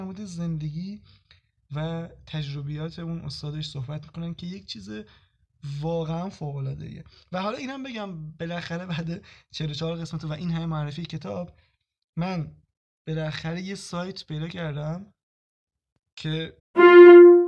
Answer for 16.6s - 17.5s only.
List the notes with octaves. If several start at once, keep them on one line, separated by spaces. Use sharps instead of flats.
F4